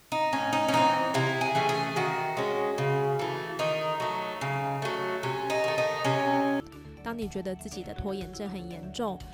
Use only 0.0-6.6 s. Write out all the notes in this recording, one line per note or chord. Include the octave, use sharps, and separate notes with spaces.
D#4
A2 C#4
D#4
C#4
E3 A3 C4 D#4
C3 E4
G#4
E3 A3 C#4
G#4
D#3 F#4
G#3 C#4
C#3
E3 A3
D#3 D#4
F#3 A3
C#3
F#3 A3
C3 C#4
D#4
D#3 A3
D#4
C3 C#4